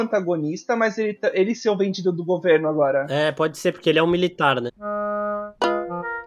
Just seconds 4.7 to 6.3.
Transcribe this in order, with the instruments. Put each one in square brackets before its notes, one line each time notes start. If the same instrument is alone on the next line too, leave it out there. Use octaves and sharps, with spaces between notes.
[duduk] G#3
[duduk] G#3 [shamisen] F4 B4
[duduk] F3
A#4